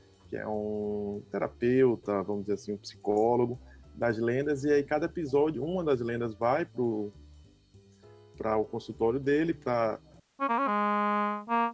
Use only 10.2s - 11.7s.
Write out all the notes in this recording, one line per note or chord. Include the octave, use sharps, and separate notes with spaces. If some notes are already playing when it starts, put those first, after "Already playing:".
C#4
A#3
C#4
G#3
A#3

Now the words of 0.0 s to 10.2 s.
que é um terapeuta, vamos dizer assim, um psicólogo das lendas e aí cada episódio uma das lendas vai pro para o consultório dele para